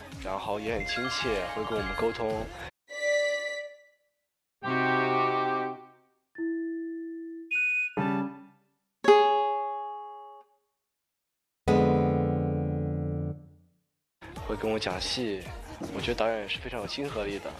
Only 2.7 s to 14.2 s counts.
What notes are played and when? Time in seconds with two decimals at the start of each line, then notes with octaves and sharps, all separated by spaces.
2.93 D5 B6
4.64 C3 C4 D#4 F#4 G4
6.35 E4 A6
7.51 F#6 D#7 F7
7.97 C#3 G3 A5
9.04 G#4 C#5
11.68 F2 D3 G#3 B3